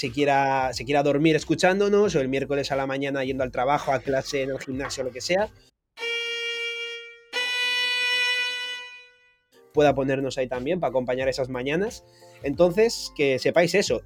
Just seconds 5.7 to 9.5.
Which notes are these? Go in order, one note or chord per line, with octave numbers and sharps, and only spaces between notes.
A#4
B4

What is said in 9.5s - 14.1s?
pueda ponernos ahí también para acompañar esas mañanas. Entonces, que sepáis eso.